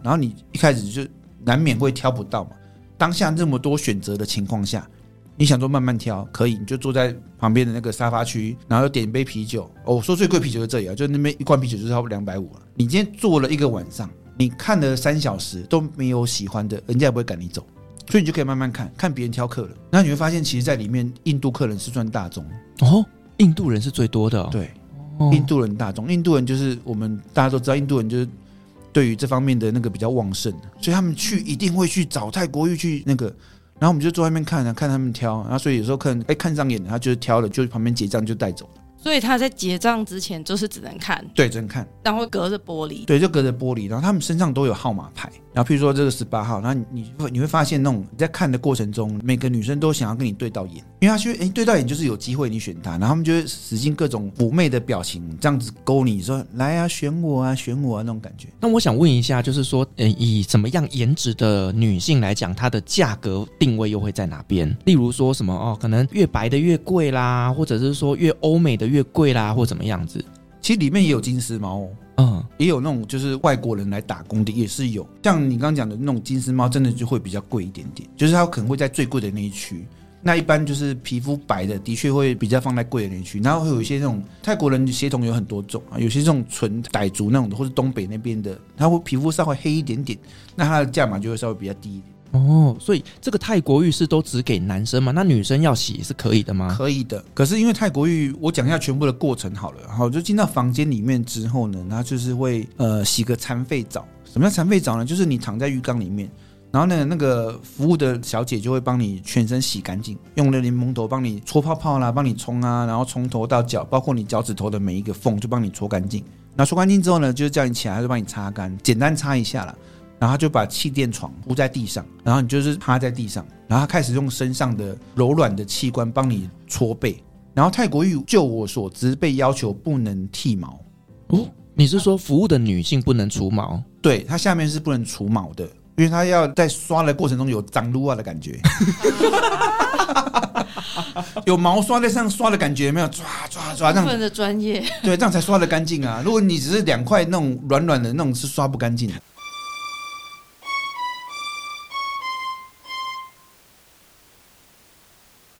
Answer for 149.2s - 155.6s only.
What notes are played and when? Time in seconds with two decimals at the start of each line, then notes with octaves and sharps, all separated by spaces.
149.41 D6
150.66 C#6
150.98 B5
151.30 D6
151.92 C#6
152.23 C6
152.86 C6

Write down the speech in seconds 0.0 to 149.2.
然后你一开始就难免会挑不到嘛。当下这么多选择的情况下。你想说慢慢挑可以，你就坐在旁边的那个沙发区，然后点一杯啤酒。哦，我说最贵啤酒在这里啊，就那边一罐啤酒就是差不多两百五了。你今天坐了一个晚上，你看了三小时都没有喜欢的，人家也不会赶你走，所以你就可以慢慢看看别人挑客人。那你会发现，其实，在里面印度客人是算大众哦，印度人是最多的哦。对，印度人大众，印度人就是我们大家都知道，印度人就是对于这方面的那个比较旺盛，所以他们去一定会去找泰国玉去那个。然后我们就坐外面看啊，看他们挑，然后所以有时候客人哎看上眼的，他就是挑了，就旁边结账就带走了。所以他在结账之前就是只能看，对，只能看，然后隔着玻璃，对，就隔着玻璃。然后他们身上都有号码牌，然后譬如说这个十八号，然后你你会你会发现那种你在看的过程中，每个女生都想要跟你对到眼，因为她觉得哎对到眼就是有机会你选她，然后他们就会使尽各种妩媚的表情，这样子勾你说来啊选我啊选我啊那种感觉。那我想问一下，就是说，呃，以怎么样颜值的女性来讲，她的价格定位又会在哪边？例如说什么哦，可能越白的越贵啦，或者是说越欧美的越贵啦，或怎么样子？其实里面也有金丝猫哦，嗯，也有那种就是外国人来打工的，也是有。像你刚刚讲的那种金丝猫，真的就会比较贵一点点，就是它可能会在最贵的那一区。那一般就是皮肤白的，的确会比较放在贵的那一区。然后会有一些那种泰国人的血统有很多种啊，有些这种纯傣族那种的，或是东北那边的，它会皮肤稍微黑一点点，那它的价码就会稍微比较低一点。哦，所以这个泰国浴是都只给男生吗？那女生要洗是可以的吗？可以的。可是因为泰国浴，我讲一下全部的过程好了。然后就进到房间里面之后呢，他就是会呃洗个残废澡。什么叫残废澡呢？就是你躺在浴缸里面，然后呢那个服务的小姐就会帮你全身洗干净，用了柠檬头帮你搓泡泡啦，帮你冲啊，然后从头到脚，包括你脚趾头的每一个缝，就帮你搓干净。那搓干净之后呢，就叫你起来，就帮你擦干，简单擦一下啦。然后他就把气垫床铺在地上，然后你就是趴在地上，然后他开始用身上的柔软的器官帮你搓背。然后泰国浴，就我所知，被要求不能剃毛。哦，你是说服务的女性不能除毛？对，它下面是不能除毛的，因为它要在刷的过程中有脏撸啊的感觉。有毛刷在上刷的感觉，没有？抓抓抓，这样的专业，对，这样才刷的干净啊！如果你只是两块那种软软的那种，是刷不干净的。